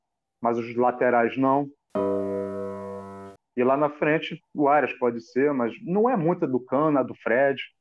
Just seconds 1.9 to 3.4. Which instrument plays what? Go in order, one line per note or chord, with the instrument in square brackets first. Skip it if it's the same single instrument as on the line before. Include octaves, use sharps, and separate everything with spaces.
[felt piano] G2 [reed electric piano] B4 D#5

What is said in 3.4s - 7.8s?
E lá na frente, o Arias pode ser, mas não é muito do Cana, do Fred,